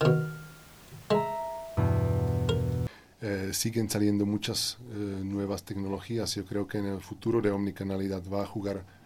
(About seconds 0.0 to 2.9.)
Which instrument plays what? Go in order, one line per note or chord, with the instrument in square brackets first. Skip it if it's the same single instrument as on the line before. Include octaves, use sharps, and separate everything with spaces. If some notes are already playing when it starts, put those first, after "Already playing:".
[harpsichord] B2 D#3 [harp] F6
[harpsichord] G#3 [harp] E5 A#5
[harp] E2 G2 B2
[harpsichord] A#4